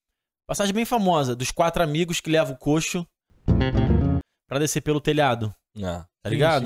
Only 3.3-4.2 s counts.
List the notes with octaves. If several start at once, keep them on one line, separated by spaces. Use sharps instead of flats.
A#1 F2 A2
C3
A#1 A2 C3
D2 G2 F3 A#3
F2 C#3